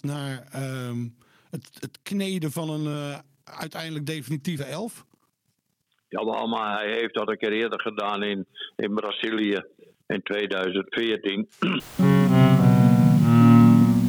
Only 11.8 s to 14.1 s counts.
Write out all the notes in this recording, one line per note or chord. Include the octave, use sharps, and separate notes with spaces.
C#3 F#3
B3
C3
C#3
B2 F#3
A#3
D#3
A#2 A#3
C#4
F#3
B3